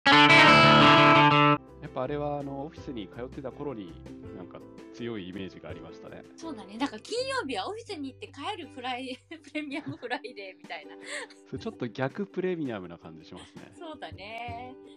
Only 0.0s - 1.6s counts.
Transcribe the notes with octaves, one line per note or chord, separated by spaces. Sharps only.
C#4
D3 D4
D3 E4
D#4
D2 E4
D2
D3
D3
D3
D3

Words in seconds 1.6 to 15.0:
やっぱあれはあのオフィスに通ってた頃になんか強いイメージがありましたね。そうだね。なんか金曜日はオフィスに行って帰るフライ プレミアムフライデーみたいな。それちょっと逆プレミアムな感じしますね。そうだね。